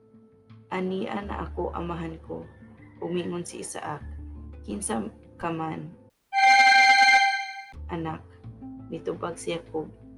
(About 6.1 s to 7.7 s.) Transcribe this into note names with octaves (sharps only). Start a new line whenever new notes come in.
G5 C7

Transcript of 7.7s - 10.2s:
anak. Mitubag si Jacob.